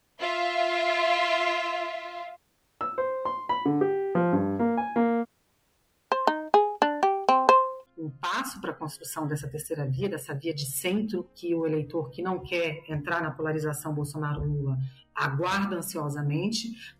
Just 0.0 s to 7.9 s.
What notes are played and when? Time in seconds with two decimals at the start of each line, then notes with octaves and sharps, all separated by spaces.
0.20 F4 E5
2.81 E6
2.98 C5
3.25 C6
3.49 B5
3.65 D3
3.81 G4
4.15 F3
4.33 G2
4.59 A#3
4.77 G#5
4.96 A#3
6.12 C5
6.27 D#4
6.54 G#4
6.82 D4
7.03 G4
7.29 C4
7.49 C5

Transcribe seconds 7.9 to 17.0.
um passo para a construção dessa terceira via, dessa via de centro que o eleitor que não quer entrar na polarização Bolsonaro-Lula aguarda ansiosamente,